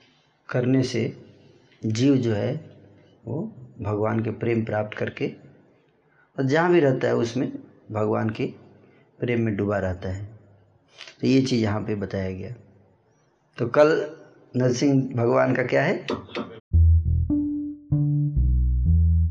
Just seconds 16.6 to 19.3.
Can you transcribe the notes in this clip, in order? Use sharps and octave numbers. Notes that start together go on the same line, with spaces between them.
E2
E1
D4
D3
B1
E2